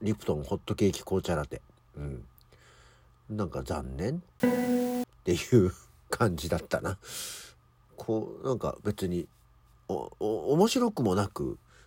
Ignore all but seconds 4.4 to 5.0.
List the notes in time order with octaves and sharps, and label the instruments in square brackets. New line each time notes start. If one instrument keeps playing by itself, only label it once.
[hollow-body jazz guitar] B3